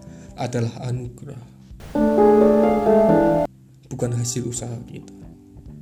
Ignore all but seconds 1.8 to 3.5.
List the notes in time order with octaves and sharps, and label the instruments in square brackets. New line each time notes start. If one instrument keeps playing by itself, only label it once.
[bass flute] A3 [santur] D4
[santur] G#4
D5
F5
[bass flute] G#3 [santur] A3
[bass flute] E3 [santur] D4